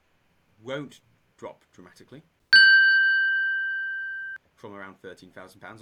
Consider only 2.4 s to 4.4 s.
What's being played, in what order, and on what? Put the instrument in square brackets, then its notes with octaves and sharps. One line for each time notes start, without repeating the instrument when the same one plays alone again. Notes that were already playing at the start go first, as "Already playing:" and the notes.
[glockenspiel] G6 F#7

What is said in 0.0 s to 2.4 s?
won't drop dramatically